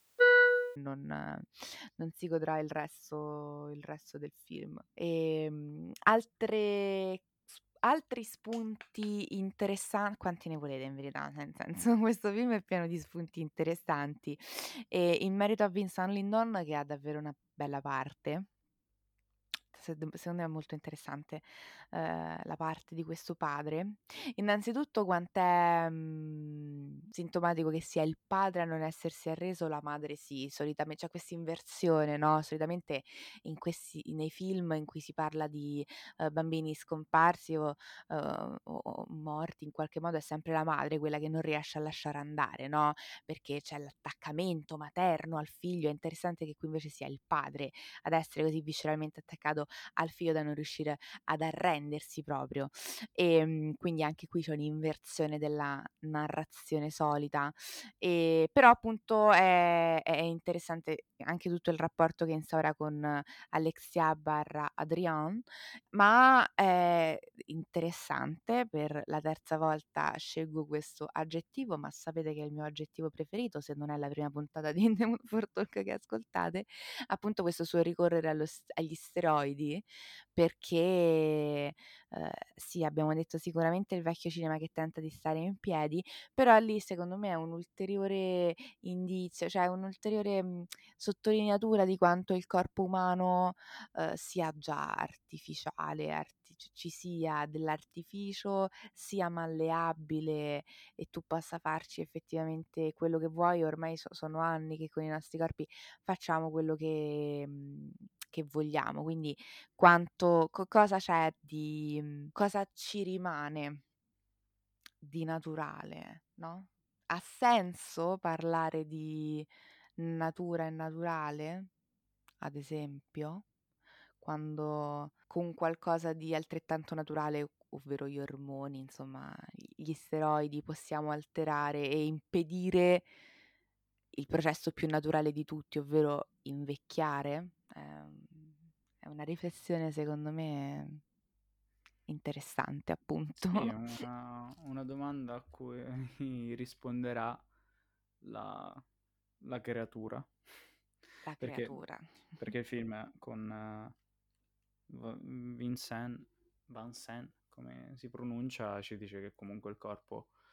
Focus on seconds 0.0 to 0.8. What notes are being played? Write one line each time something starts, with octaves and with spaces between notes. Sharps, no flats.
B4